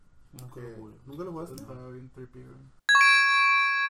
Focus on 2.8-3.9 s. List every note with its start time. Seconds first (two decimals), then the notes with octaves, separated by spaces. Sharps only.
2.89 G#6
2.95 C#6
3.01 D7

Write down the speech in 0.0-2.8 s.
Nunca que lo jugué. nunca lo jugaste. Está bien trippy, güey.